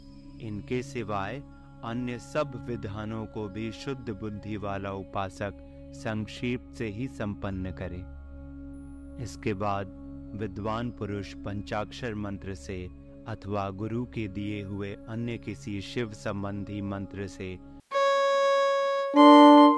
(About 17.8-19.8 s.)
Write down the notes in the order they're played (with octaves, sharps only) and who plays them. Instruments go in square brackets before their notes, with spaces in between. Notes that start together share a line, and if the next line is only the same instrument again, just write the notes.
[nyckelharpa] C#5
[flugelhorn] D4 [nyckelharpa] A#4 C6